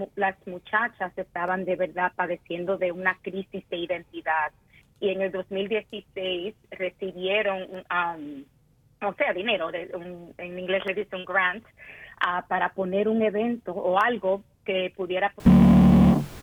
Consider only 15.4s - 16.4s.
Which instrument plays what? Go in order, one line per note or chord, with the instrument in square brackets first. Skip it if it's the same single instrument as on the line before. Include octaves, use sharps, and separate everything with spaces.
[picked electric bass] D2 F#3 A#3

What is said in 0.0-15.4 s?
las muchachas estaban de verdad padeciendo de una crisis de identidad. Y en el 2016 recibieron, um, o sea, dinero, de en inglés le dice un grant, uh, para poner un evento o algo que pudiera